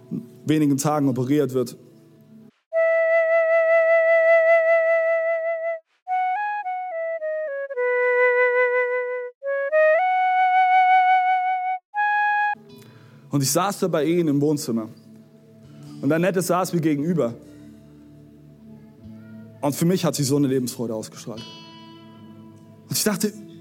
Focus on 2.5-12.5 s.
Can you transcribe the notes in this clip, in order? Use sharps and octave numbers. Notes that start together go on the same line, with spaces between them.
E5
F#5
G#5
F#5
E5
D#5
C#5
C#5
B4
C#5
D#5
E5
F#5
G#5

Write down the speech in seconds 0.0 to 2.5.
wenigen Tagen operiert wird.